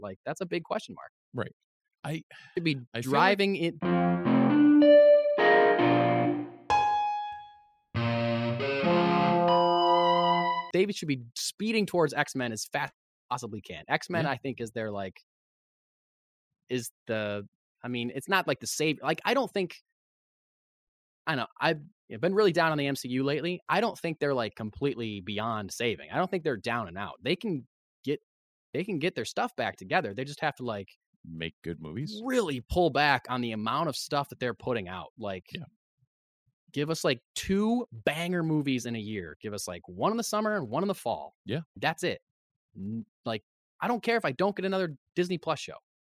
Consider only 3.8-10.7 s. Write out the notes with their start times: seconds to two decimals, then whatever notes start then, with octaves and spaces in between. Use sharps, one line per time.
3.82 F2 F3
4.25 C3 A3 C4
4.50 D4
4.82 D5
5.38 F4 G#4 A#4 D#5 F5
5.79 B2 D4 F4
6.70 G#5
7.95 A#2
8.60 G#4 C#5
8.84 F3 G#3 F4
9.48 B5